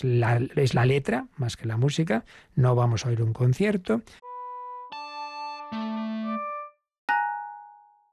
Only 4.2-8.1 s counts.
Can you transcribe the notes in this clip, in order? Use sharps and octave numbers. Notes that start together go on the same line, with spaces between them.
B4
D4 A5
A3
D5
G#5 A#5 F#6 A#6